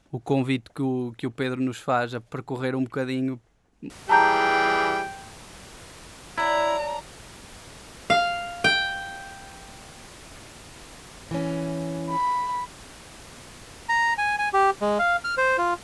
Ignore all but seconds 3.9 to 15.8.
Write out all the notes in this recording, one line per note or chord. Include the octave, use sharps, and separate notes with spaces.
E3 G3 G#4 G5 A5 A#5 G6
F#3 D4 E4 A#5
F5
G5
E3 C#4
B5
A#5
G#5
G#5
G4
G#3
F5
F6
C5
F4